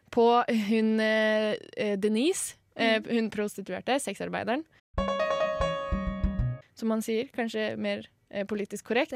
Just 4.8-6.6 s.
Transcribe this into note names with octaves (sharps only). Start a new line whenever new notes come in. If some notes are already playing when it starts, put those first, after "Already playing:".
G3 C#5
C#5
D#5
C#5
D#5
E3 C#5
G3
G3
G3
B2